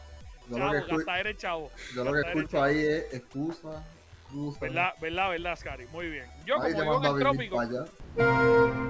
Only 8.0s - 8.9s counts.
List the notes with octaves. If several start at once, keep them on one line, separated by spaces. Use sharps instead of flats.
B1 A2 C3 C4 A#4 F5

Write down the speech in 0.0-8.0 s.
Yo lo Chavo, que, escu- gasta eres chavo. yo lo que escucho ahí es excusa. excusa. ¿Verdad, verdad, verdad, Scary? Muy bien. Yo, Ahí como vivo en el trópico.